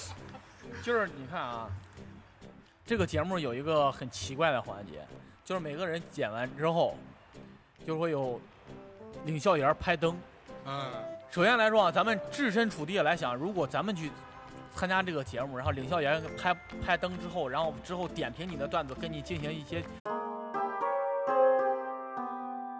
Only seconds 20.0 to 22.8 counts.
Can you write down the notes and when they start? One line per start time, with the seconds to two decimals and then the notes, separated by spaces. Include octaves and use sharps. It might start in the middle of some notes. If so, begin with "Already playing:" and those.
20.05 G#3 A#3
20.54 G4 E5 A5 B5
20.81 A#4 C#5
21.27 C4 G#4 C5
21.59 G4
22.17 B3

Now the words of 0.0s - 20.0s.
就是你看啊，这个节目有一个很奇怪的环节，就是每个人剪完之后，就会有领笑员拍灯。嗯，首先来说啊，咱们置身处地地来想，如果咱们去参加这个节目，然后领笑员拍拍灯之后，然后之后点评你的段子，跟你进行一些